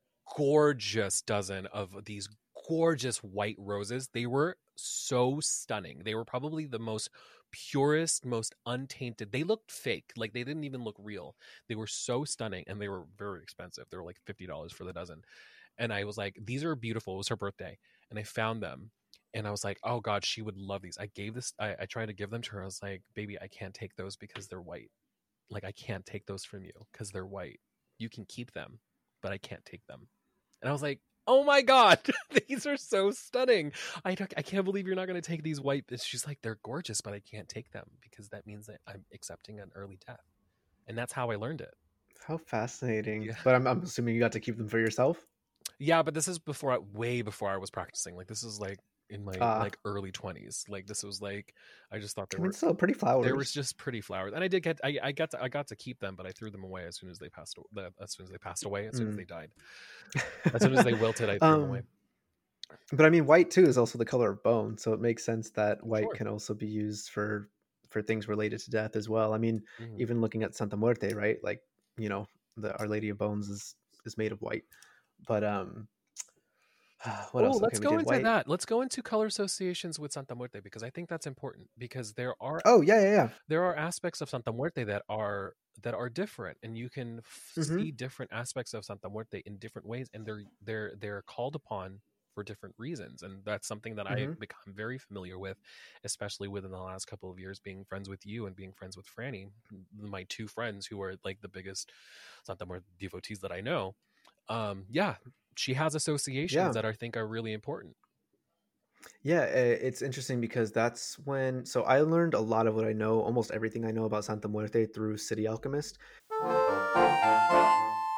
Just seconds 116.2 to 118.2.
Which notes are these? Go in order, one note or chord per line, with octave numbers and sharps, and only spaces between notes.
A4
D3 F3 A#3 F4
A4 C5
G2 A#4 D5
D3 F3 A#3 F4 G5 A#5
A2 F5 A5
F3 A3 D4 F4 A5 C6
A2